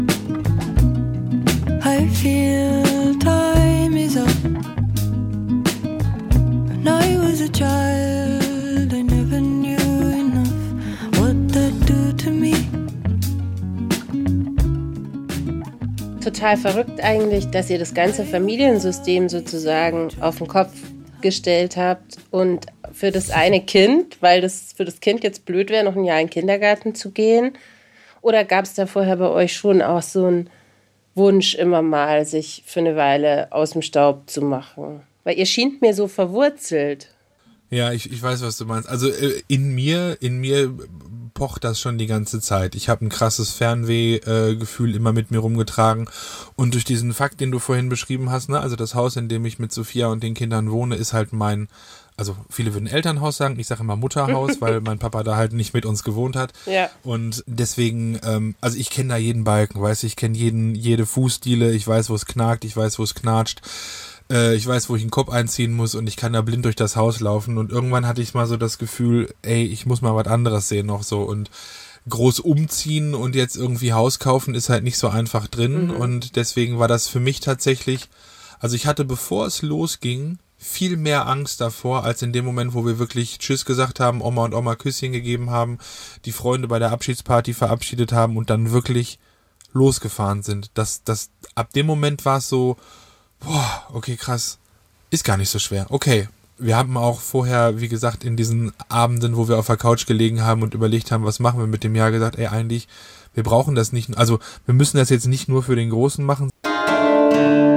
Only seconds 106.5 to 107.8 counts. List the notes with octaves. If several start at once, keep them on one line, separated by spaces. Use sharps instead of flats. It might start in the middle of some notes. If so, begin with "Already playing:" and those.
D#4 F4 G#4 G#5
A3 D4
D3 A3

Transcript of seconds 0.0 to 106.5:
I feel Total verrückt eigentlich, dass ihr das ganze Familiensystem sozusagen auf den Kopf gestellt habt und für das eine Kind, weil das für das Kind jetzt blöd wäre, noch ein Jahr in den Kindergarten zu gehen? Oder gab es da vorher bei euch schon auch so einen Wunsch, immer mal sich für eine Weile aus dem Staub zu machen? Weil ihr schien mir so verwurzelt. Ja, ich, ich weiß, was du meinst. Also äh, in mir, in mir pocht das schon die ganze Zeit. Ich habe ein krasses Fernwehgefühl äh, immer mit mir rumgetragen. Und durch diesen Fakt, den du vorhin beschrieben hast, ne, also das Haus, in dem ich mit Sophia und den Kindern wohne, ist halt mein, also viele würden Elternhaus sagen, ich sage immer Mutterhaus, weil mein Papa da halt nicht mit uns gewohnt hat. Ja. Und deswegen, ähm, also ich kenne da jeden Balken, weiß ich kenne jeden, jede Fußdiele, ich weiß, wo es knackt, ich weiß, wo es knatscht äh, ich weiß, wo ich einen Kopf einziehen muss und ich kann da blind durch das Haus laufen. Und irgendwann hatte ich mal so das Gefühl, ey, ich muss mal was anderes sehen noch so. Und groß umziehen und jetzt irgendwie Haus kaufen ist halt nicht so einfach drin. Mhm. Und deswegen war das für mich tatsächlich, also ich hatte, bevor es losging, viel mehr Angst davor, als in dem Moment, wo wir wirklich Tschüss gesagt haben, Oma und Oma Küsschen gegeben haben, die Freunde bei der Abschiedsparty verabschiedet haben und dann wirklich losgefahren sind. Das, das, ab dem Moment war es so, boah, okay, krass. Ist gar nicht so schwer. Okay. Wir haben auch vorher, wie gesagt, in diesen Abenden, wo wir auf der Couch gelegen haben und überlegt haben, was machen wir mit dem Jahr, gesagt, ey, eigentlich, wir brauchen das nicht, also wir müssen das jetzt nicht nur für den Großen machen,